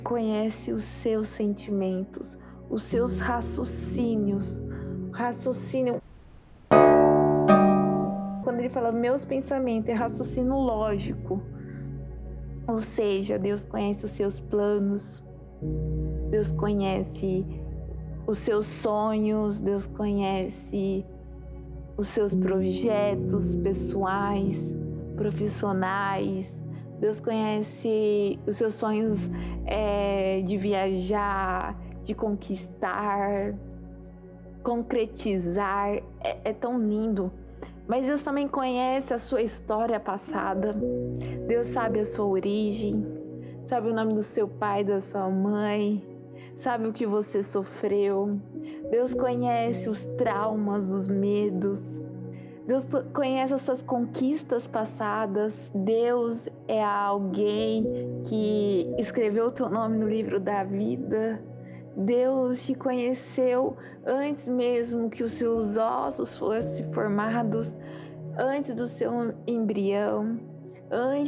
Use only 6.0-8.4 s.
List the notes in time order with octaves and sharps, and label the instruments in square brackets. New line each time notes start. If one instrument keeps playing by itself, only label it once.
[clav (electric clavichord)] D2 [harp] D3 D#5
[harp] G3 D#5 D6